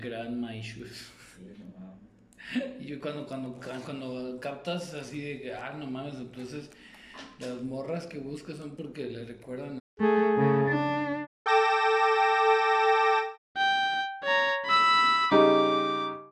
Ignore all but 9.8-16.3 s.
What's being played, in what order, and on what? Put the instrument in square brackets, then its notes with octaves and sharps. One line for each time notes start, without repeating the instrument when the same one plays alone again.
[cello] A3 [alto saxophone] G#4
[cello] C#3 A3
D4
[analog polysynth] A4 G5 D6 A#6 E7
[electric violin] G5
C#5 A#5
B5 E6
[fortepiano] C#3 G3 D#4 [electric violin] D6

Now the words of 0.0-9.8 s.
grandma issues. Sí, no mames. Y yo cuando, cuando, cuando captas así de que, ah, no mames, entonces las morras que buscas son porque le recuerdan